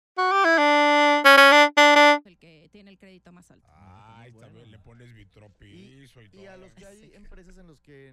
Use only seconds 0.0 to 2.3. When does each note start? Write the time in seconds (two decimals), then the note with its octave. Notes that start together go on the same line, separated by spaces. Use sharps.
0.18 F#4
0.32 G4
0.45 E4
0.59 D4
1.25 C#4
1.37 C#4
1.52 D4
1.77 D4
1.96 D4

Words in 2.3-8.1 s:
el que tiene el crédito más alto. Ay, Bueno. también le pones vitropiso y, todo. Y a los que hay Sí. empresas en los que